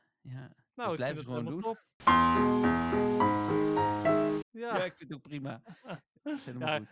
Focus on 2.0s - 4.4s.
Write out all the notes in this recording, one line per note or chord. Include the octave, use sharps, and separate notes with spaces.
E2 C6
B2 G#3
E2
B2 G#3
G#2 B5
D#3 G#3
G#2 A#5
D#3 G#3 E5